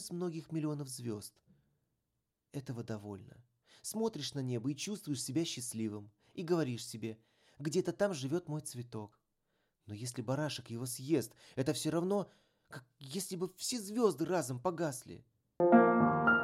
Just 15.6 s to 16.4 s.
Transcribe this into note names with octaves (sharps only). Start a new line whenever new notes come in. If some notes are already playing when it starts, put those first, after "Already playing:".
Already playing: F3
A#3
D#2
F6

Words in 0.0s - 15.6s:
из многих миллионов звезд. Этого довольно. Смотришь на небо и чувствуешь себя счастливым, и говоришь себе, где-то там живет мой цветок. Но если барашек его съест, это все равно, как если бы все звезды разом погасли.